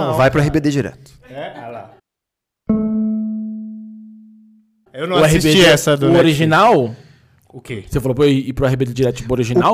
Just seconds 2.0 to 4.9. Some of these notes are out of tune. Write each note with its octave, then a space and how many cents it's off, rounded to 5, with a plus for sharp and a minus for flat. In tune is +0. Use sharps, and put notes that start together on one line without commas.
A3 -20